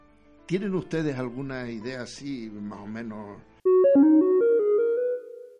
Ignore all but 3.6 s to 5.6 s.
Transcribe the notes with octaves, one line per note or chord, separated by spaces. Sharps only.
F#4
C#5
C#4
D#4
F#4
A#4
G#4
A#4
B4